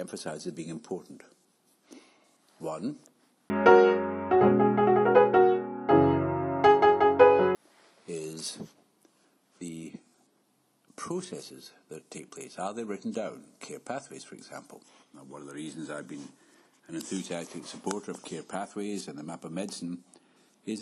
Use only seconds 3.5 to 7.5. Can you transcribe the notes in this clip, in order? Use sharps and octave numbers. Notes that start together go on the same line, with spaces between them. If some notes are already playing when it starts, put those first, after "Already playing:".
Already playing: F#2 G#3 C#4
F#4 A#4
F#4
B2 G#3 C#4 G#4
G#4
G#4
F#4
G#4
F#4 A#4
G#4 B4
F#4 A#4
F#2 C#3 E3 G#4
G#4
G#4
G#4
G#4 B4
F#3